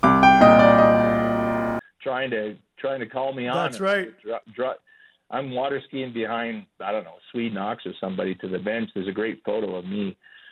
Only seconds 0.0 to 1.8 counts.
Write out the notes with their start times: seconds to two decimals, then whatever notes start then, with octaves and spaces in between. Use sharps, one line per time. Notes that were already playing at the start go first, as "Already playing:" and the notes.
0.03 C2 D6
0.23 G5
0.41 A#2 D#5
0.59 D5
0.78 D#5